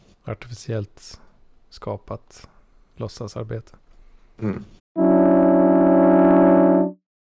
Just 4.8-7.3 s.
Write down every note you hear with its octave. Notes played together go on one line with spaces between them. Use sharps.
F#3 C#4 D4 E4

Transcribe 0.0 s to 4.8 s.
Artificiellt skapat låtsasarbete. Mm.